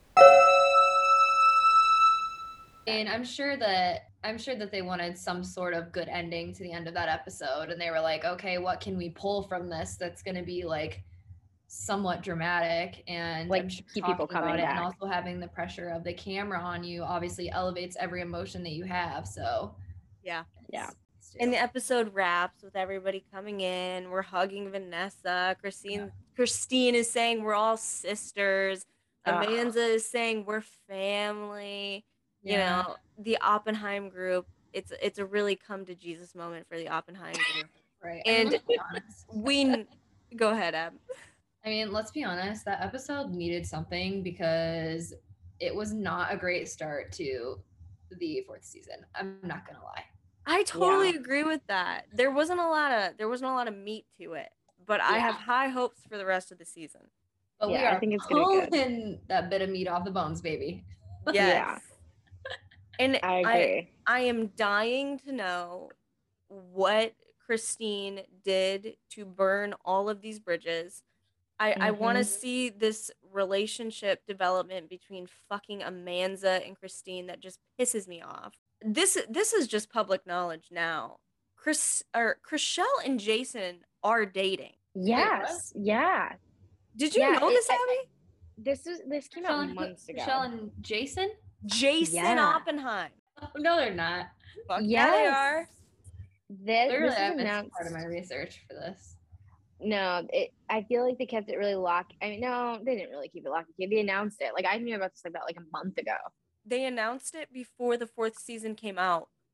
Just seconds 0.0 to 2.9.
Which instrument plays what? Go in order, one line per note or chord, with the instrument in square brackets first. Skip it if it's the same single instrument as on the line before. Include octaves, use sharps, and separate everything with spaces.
[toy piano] C#5 F5 F#5 [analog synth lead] E6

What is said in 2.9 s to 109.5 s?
mean, I'm sure that I'm sure that they wanted some sort of good ending to the end of that episode, and they were like, okay, what can we pull from this that's going to be like somewhat dramatic and Like, sure keep people talking about coming it, and also having the pressure of the camera on you obviously elevates every emotion that you have. So Yeah. Yeah. And the episode wraps with everybody coming in. We're hugging Vanessa. Christine Christine is saying we're all sisters. Amanza is saying we're family. You Yeah. know, the Oppenheim group. It's it's a really come to Jesus moment for the Oppenheim group. right. and- And let's be honest. We go ahead, Ab. I mean, let's be honest, that episode needed something because it was not a great start to the fourth season. I'm not gonna lie. I totally agree with that. There wasn't a lot of there wasn't a lot of meat to it, but I have high hopes for the rest of the season. But we Yeah, I are think it's gonna be good. pulling that bit of meat off the bones, baby. Yes. And I I, agree. I am dying to know what Christine did to burn all of these bridges. I, I mm-hmm. want to see this relationship development between fucking Amanza and Christine that just pisses me off. This this is just public knowledge now. Chris or Chrishell and Jason are dating. yes. Yeah. Did you Yeah, know it- this, I- Abby? This was this came Michelle out and, months ago. Michelle and Jason? Jason Yeah. Oppenheim. Oh, no, they're not. Fuck yeah, they are. This, Clearly, this I was missed announced. part of my research for this. No, it. I feel like they kept it really locked. I mean, no, they didn't really keep it locked. They announced it. Like I knew about this like about like a month ago. they announced it before the fourth season came out.